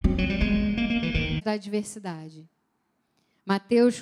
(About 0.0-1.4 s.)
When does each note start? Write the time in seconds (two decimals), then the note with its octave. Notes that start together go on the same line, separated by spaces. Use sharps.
0.04 F#3 C4
0.18 F#3
0.30 G3
0.40 G#3 B3
0.77 A#3
0.90 A#3
1.03 E3
1.14 D#3 B3